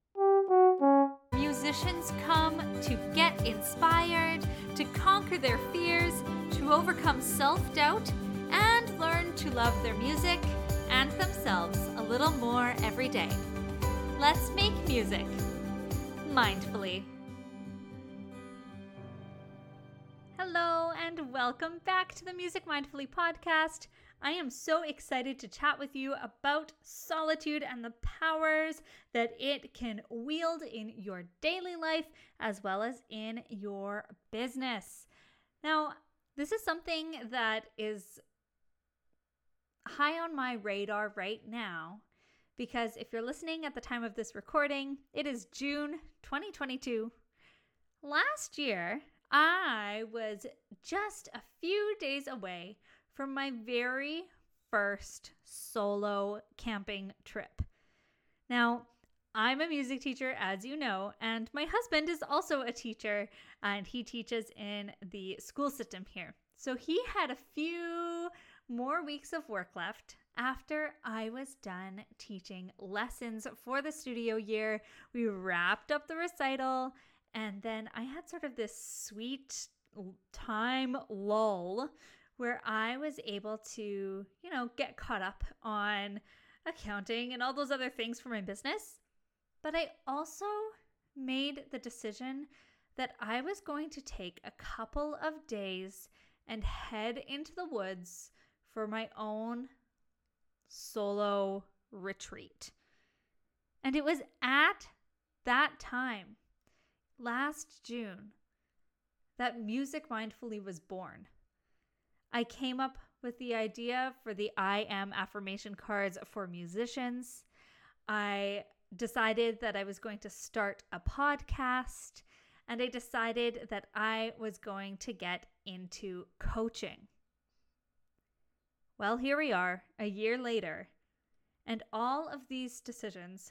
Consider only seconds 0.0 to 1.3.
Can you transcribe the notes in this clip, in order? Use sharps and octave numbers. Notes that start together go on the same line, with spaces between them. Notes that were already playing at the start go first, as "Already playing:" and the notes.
G4
F#4
C#4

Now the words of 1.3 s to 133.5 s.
musicians come to get inspired, to conquer their fears, to overcome self doubt, and learn to love their music and themselves a little more every day. Let's make music mindfully. Hello, and welcome back to the Music Mindfully podcast. I am so excited to chat with you about solitude and the powers that it can wield in your daily life as well as in your business. Now, this is something that is high on my radar right now because if you're listening at the time of this recording, it is June 2022. Last year, I was just a few days away from my very first solo camping trip. Now, I'm a music teacher, as you know, and my husband is also a teacher, and he teaches in the school system here. So he had a few more weeks of work left after I was done teaching lessons for the studio year. We wrapped up the recital, and then I had sort of this sweet time lull where I was able to, you know, get caught up on accounting and all those other things for my business. But I also made the decision that I was going to take a couple of days and head into the woods for my own solo retreat. And it was at that time, last June, that Music Mindfully was born. I came up with the idea for the I am affirmation cards for musicians. I decided that I was going to start a podcast, and I decided that I was going to get into coaching. Well, here we are, a year later, and all of these decisions